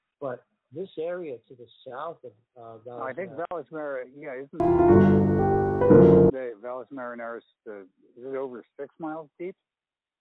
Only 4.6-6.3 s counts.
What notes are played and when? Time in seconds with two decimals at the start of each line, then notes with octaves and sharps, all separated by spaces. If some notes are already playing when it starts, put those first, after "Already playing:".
Already playing: E2 C3 E4 F4
4.79 F4
4.88 G1 G2 D3 F#4
5.39 G4
5.81 B4
5.90 F#1 F#2 D3 F3 A#4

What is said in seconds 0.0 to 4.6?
But this area to the south of uh, Valles I think Valles Mar, yeah, isn't